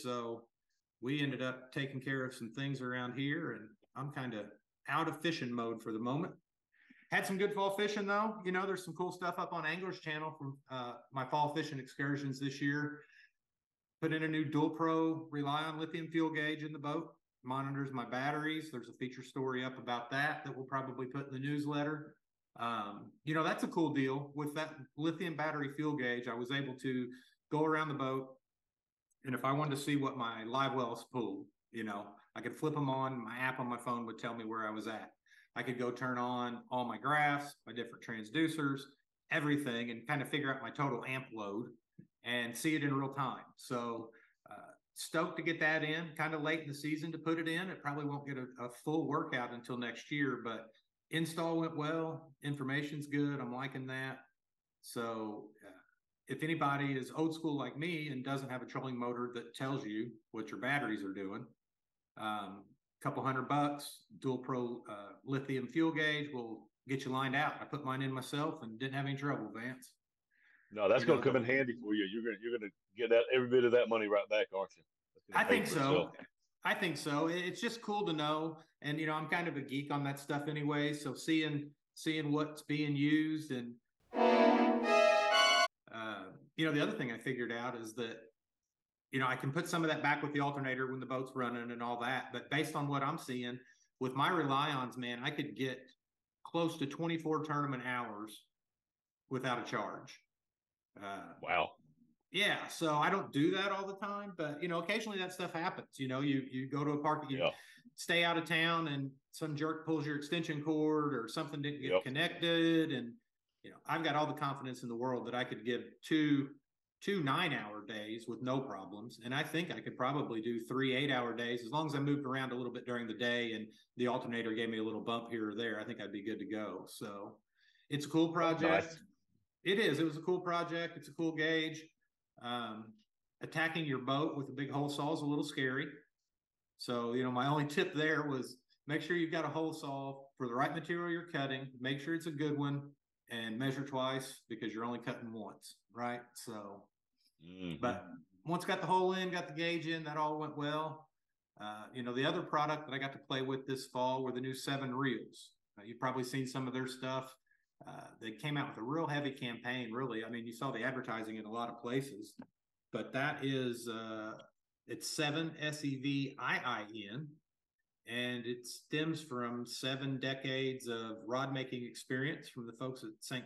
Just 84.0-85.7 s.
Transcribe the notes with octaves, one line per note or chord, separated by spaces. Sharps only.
A#3 B3 D4 E4 F#4
G#4 D#5 E5
E5 F5 C6 C#6 F#6